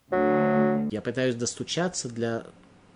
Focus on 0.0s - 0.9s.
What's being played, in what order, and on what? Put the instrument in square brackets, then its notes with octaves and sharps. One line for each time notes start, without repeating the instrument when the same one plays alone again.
[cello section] D2 [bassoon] F#3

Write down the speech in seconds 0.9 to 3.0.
Я пытаюсь достучаться для